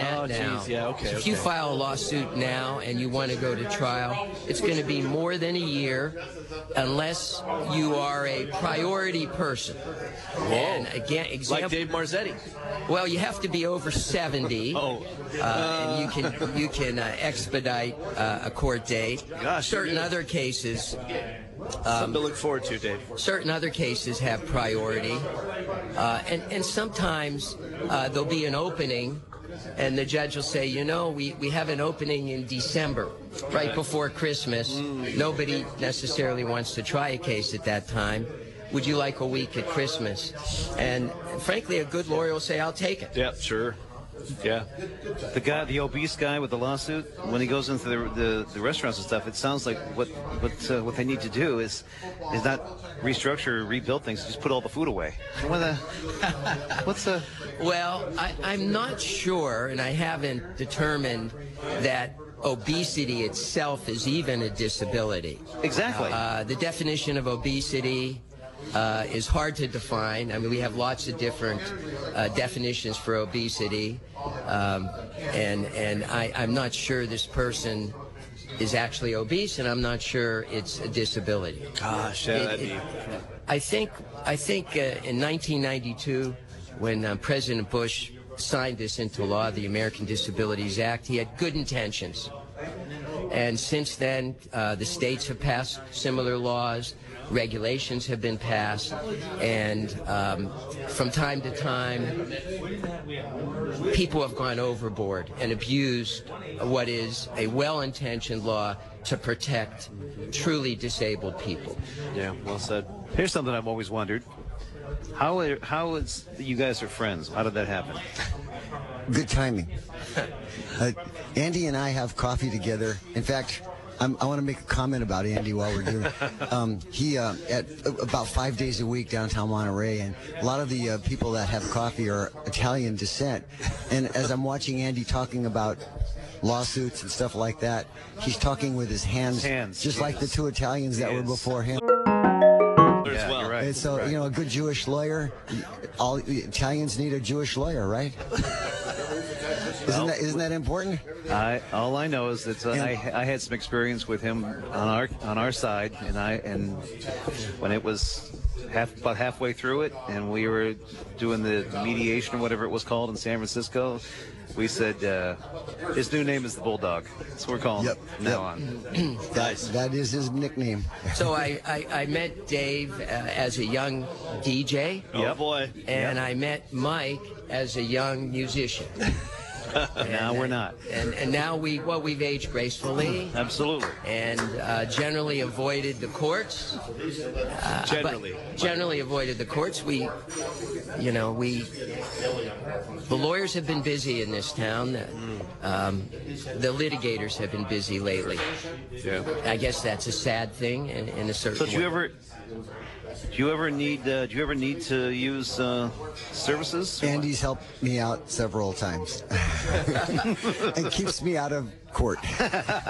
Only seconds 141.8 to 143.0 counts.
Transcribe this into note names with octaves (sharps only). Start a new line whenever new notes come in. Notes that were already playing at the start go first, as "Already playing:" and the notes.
Already playing: A#3
B4
G#3 A#5
F#3 C#4
D#5
G#4
E3 C#6
F#3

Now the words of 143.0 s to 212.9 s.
Yeah, you're right. And so, Right. you know, a good Jewish lawyer, all Italians need a Jewish lawyer, right? Isn't that isn't that important? I all I know is that uh, I, I had some experience with him on our on our side, and I and when it was half about halfway through it, and we were doing the mediation or whatever it was called in San Francisco. We said uh, his new name is the Bulldog, so we're calling Yep, him from now on. That, that is his nickname. So I, I, I met Dave uh, as a young DJ. Oh, boy. And Yep. I met Mike as a young musician. now we're not. And, and now we, well, we've aged gracefully. Absolutely. And uh, generally avoided the courts. Uh, Generally. Generally avoided the courts. We, you know, we, the lawyers have been busy in this town. Um, the litigators have been busy lately. Yeah. I guess that's a sad thing in, in a certain So do you ever do you ever need uh, do you ever need to use uh, services? Andy's helped me out several times and keeps me out of court.